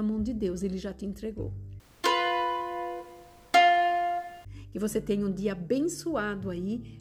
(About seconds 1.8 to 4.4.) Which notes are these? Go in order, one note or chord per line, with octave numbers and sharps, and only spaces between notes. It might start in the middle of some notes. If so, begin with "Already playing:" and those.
F4 B4
F4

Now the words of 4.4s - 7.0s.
Que você tenha um dia abençoado aí.